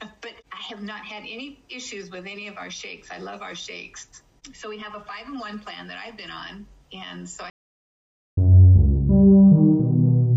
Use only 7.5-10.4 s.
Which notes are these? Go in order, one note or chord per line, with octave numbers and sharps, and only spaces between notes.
F#2
C#2
G3
D#3
B2